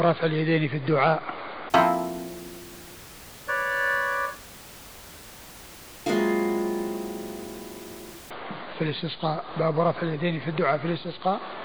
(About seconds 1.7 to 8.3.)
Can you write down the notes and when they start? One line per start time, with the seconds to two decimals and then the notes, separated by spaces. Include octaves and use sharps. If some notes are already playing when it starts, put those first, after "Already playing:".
1.74 F3 A#3 C4 E4 A4
3.48 B4 C#5 D5
6.06 F#3 G#3 A#3 C4 E4 F4